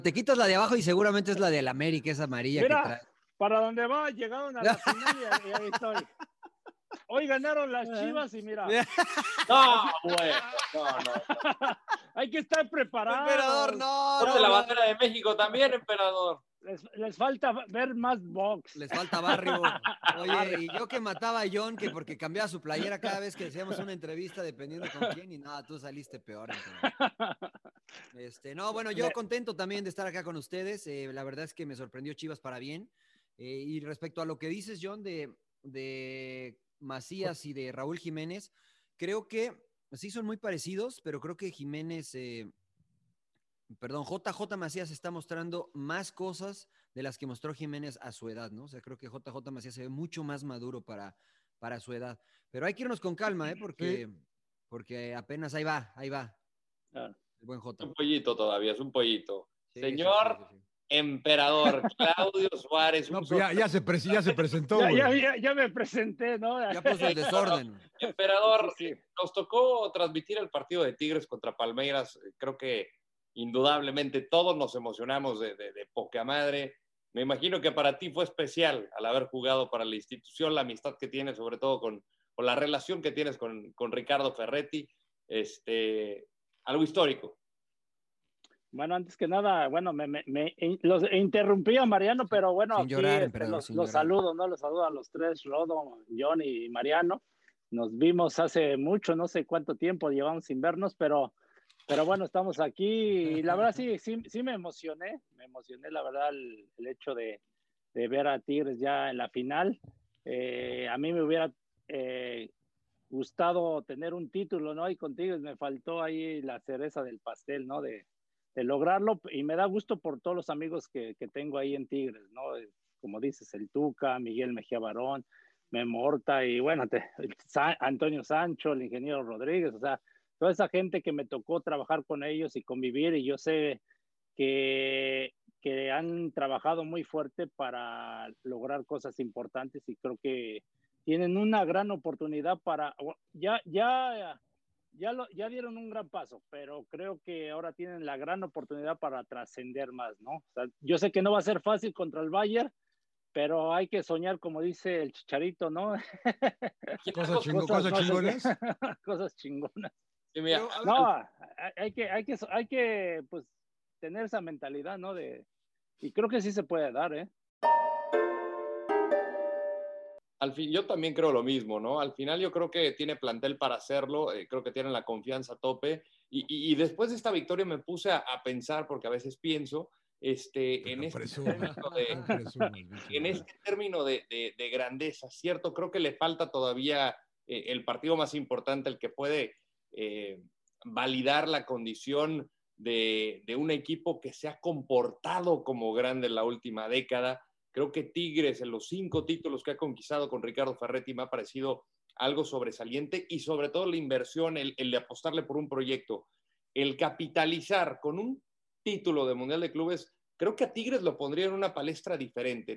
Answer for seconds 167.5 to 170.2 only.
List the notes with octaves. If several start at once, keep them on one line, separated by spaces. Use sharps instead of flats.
D5 D#5 A#5
F4 A4 C5 D5
D#4 E4 G4 G#4
D5